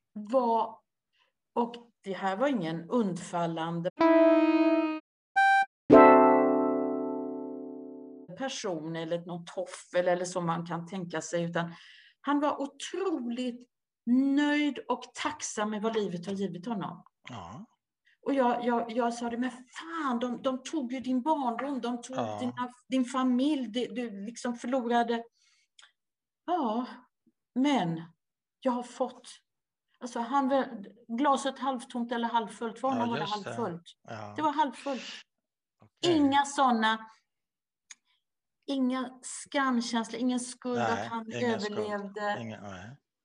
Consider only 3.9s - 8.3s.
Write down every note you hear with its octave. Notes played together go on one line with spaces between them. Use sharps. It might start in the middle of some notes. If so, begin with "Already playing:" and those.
D#4 E4
G5
C4 D4 F#4 A4 C5 E5